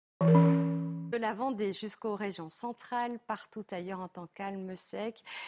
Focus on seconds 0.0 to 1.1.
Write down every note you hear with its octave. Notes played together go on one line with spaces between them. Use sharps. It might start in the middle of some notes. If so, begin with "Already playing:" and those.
E3
A#4
C#4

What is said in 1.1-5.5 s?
la Vendée jusqu'aux régions centrales, partout ailleurs en temps calme, sec,